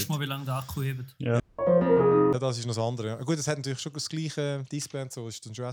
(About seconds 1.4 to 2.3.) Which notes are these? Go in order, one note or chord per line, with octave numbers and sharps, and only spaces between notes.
C#5
F3 C5
C5
F2
A#4
C3 G#4
D#4